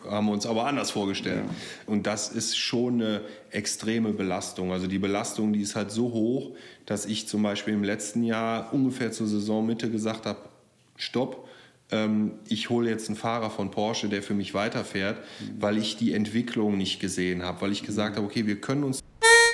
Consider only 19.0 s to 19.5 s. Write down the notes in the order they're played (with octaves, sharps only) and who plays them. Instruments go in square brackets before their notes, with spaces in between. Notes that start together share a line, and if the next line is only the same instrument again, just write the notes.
[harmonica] A#4